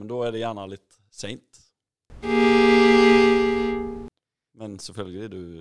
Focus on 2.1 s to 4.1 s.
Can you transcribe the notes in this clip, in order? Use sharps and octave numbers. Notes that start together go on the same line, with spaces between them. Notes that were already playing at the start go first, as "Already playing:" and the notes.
A#3 G4 G#4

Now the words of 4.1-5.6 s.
Men selvfølgelig, du,